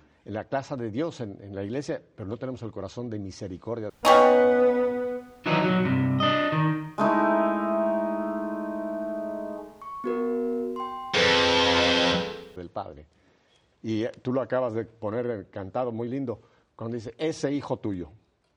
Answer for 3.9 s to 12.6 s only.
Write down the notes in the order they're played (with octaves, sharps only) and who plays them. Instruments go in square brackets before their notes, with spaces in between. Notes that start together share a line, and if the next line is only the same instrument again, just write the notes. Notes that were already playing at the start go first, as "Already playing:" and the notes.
[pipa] G3 C#4 D#4 [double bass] B3
[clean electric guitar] D#3 E3 F#3 D4 D#4
B1 F#3
G2 C3
D4 D#5
D#3
[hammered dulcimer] G#3 A3 D#4 E4
[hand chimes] C#6
B3 F#4 A#4
G5 C6
[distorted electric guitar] F2 [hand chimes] G#4 A4 B4